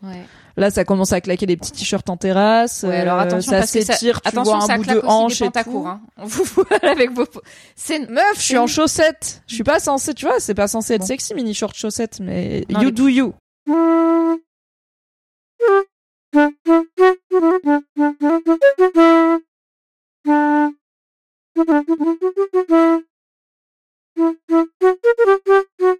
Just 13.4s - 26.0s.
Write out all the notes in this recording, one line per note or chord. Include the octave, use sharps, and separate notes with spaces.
D4
E4
A#4
G4
D4
E4
F#4
F#4
E4
F#4
D4
D4
D4
E4
E4
C#5
F#4
E4
D4
E4
E4
D4
E4
D4
E4
F#4
G4
F#4
E4
E4
E4
F#4
A#4
A#4
G4
G4
F#4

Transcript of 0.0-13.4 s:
Ouais. Là, ça commence à claquer des petits t-shirts en terrasse. Ouais, alors euh, attention ça s'étire, tu attention, vois un ça bout de hanche et tout. hein. On vous voit avec vos. C'est Meuf, je suis en chaussettes. Je suis pas censée, tu vois, c'est pas censé être Bon. sexy mini short chaussettes, mais Non, you les- do you.